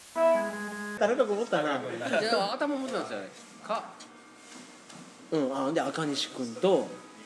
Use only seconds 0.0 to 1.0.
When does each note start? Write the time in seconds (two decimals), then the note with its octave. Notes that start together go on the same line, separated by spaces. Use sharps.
0.15 B3 E4
0.34 G#3
0.53 G#3
0.72 G#3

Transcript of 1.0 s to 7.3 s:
田中君おったな。じゃあ頭文字なんですよね。か。うんあで赤西君と